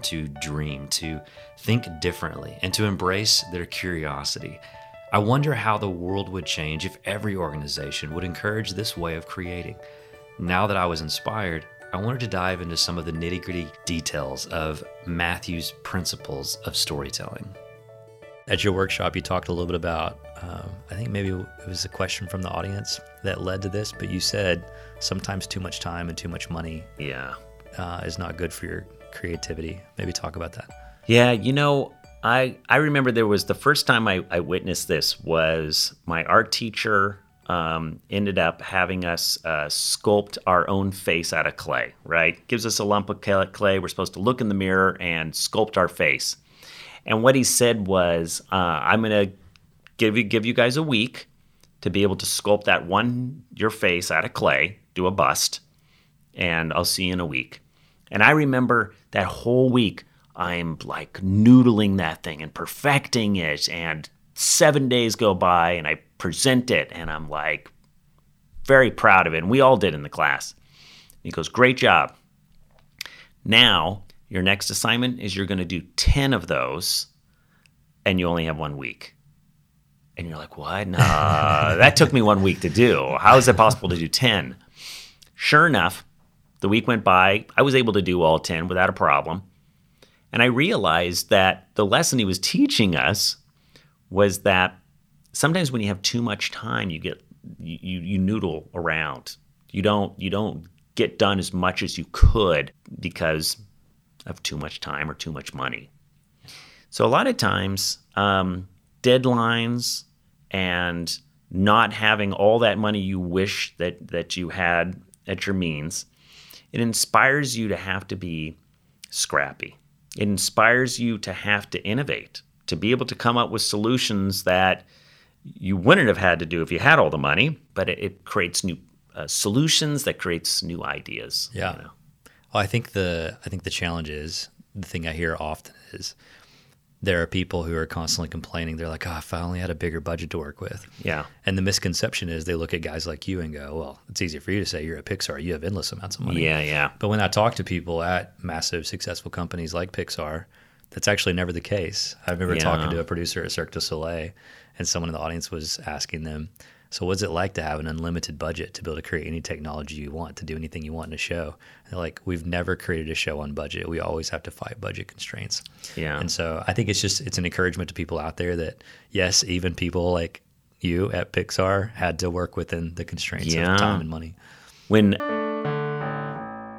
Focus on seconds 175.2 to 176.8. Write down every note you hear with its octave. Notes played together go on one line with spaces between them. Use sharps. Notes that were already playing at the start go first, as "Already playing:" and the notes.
Already playing: D4
A3
D3
A1
A1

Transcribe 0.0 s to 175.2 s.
to dream, to think differently, and to embrace their curiosity. I wonder how the world would change if every organization would encourage this way of creating. Now that I was inspired, I wanted to dive into some of the nitty gritty details of Matthew's principles of storytelling. At your workshop, you talked a little bit about, um, I think maybe it was a question from the audience that led to this, but you said sometimes too much time and too much money Yeah. uh, is not good for your creativity. Maybe talk about that. Yeah, you know, I I remember there was the first time I, I witnessed this was my art teacher um, ended up having us uh, sculpt our own face out of clay. Right, gives us a lump of clay. We're supposed to look in the mirror and sculpt our face. And what he said was, uh, "I'm gonna give you give you guys a week to be able to sculpt that one your face out of clay, do a bust, and I'll see you in a week." And I remember that whole week, I'm like noodling that thing and perfecting it. And seven days go by and I present it and I'm like very proud of it. And we all did in the class. He goes, Great job. Now, your next assignment is you're going to do 10 of those and you only have one week. And you're like, What? Nah, that took me one week to do. How is it possible to do 10? Sure enough, the week went by. I was able to do all 10 without a problem. And I realized that the lesson he was teaching us was that sometimes when you have too much time, you get you you noodle around. You don't you don't get done as much as you could because of too much time or too much money. So a lot of times, um, deadlines and not having all that money you wish that that you had at your means, it inspires you to have to be scrappy. It inspires you to have to innovate, to be able to come up with solutions that you wouldn't have had to do if you had all the money, but it, it creates new uh, solutions that creates new ideas. you Yeah. know. Well, I think the I think the challenge is the thing I hear often is there are people who are constantly complaining. They're like, "Oh, if I only had a bigger budget to work with." Yeah. And the misconception is they look at guys like you and go, "Well, it's easy for you to say you're at Pixar. You have endless amounts of money." Yeah, yeah. But when I talk to people at massive successful companies like Pixar, that's actually never the case. I remember Yeah. talking to a producer at Cirque du Soleil, and someone in the audience was asking them, "So, what's it like to have an unlimited budget to be able to create any technology you want, to do anything you want in a show?" And like, "We've never created a show on budget. We always have to fight budget constraints." Yeah. And so, I think it's just it's an encouragement to people out there that yes, even people like you at Pixar had to work within the constraints Yeah. of time and money. when